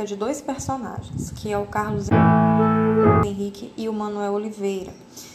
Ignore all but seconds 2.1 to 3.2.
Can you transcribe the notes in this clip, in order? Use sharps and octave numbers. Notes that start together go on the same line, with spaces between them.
A2 E3 A3
A4
A4
A2 E3 A3 G#4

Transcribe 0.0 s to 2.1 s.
de dois personagens, que é o Carlos